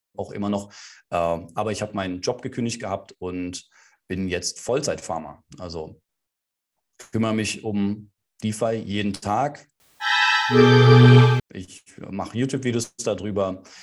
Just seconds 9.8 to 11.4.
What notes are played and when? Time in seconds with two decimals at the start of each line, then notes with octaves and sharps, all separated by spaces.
9.99 G#5 A5 B5 E6 G6 A#6
10.49 B2 G#4 A4 D6 G6